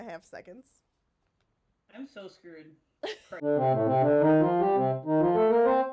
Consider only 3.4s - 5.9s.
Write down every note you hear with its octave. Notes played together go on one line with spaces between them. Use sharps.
D3 D4
C3 C4
A2 A3
C3 C4
D3 D4
D#3 D#4
F3 F4
G3 G4
C3 C4
D#3 D#4
F3 F4
A3 A4
A#3 A#4
C4 C5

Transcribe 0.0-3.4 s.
half seconds. I'm so screwed.